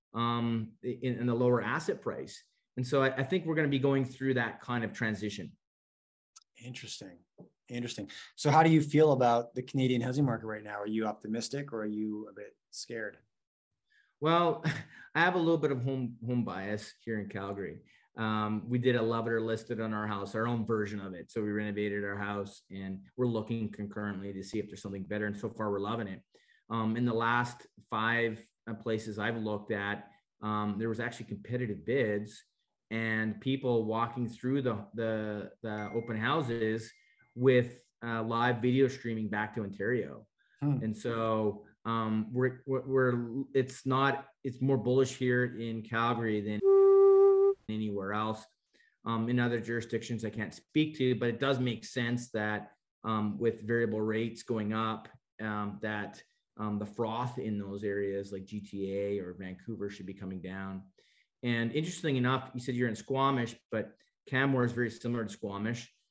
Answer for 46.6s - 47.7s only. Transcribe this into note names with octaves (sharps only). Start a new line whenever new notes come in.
G4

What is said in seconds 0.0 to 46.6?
um, in, in, the lower asset price. And so I, I think we're going to be going through that kind of transition. Interesting. Interesting. So, how do you feel about the Canadian housing market right now? Are you optimistic or are you a bit scared? Well, I have a little bit of home home bias here in Calgary. Um, we did a Love It or List It on our house, our own version of it. So we renovated our house, and we're looking concurrently to see if there's something better. And so far, we're loving it. Um, in the last five places I've looked at, um, there was actually competitive bids and people walking through the the, the open houses with uh, live video streaming back to Ontario. Hmm. And so um, we're, we're, we're, it's not, it's more bullish here in Calgary than